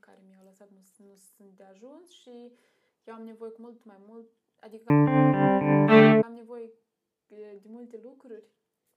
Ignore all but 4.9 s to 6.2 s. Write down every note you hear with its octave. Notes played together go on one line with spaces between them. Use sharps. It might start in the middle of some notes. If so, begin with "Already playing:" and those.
Already playing: D3
C4
G3
D3
A3 G4